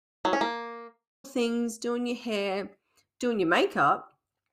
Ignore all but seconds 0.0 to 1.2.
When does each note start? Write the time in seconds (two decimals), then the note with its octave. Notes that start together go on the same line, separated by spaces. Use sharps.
0.25 F#3
0.33 C#4
0.41 A#3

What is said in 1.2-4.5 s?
things, doing your hair, doing your makeup,